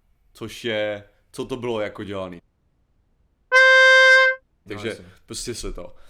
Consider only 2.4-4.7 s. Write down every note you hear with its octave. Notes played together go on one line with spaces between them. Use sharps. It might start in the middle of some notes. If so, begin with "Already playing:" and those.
C5